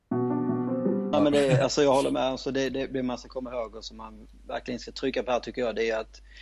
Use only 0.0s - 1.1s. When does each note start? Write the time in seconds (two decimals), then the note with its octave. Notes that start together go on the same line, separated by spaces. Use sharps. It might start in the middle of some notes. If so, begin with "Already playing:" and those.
0.11 B2
0.30 D4
0.49 B2
0.67 C4
0.85 G3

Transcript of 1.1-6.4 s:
ja men det, alltså, jag håller med. Alltså, det, det, det man ska komma ihåg och som man verkligen ska trycka på här tycker jag det är att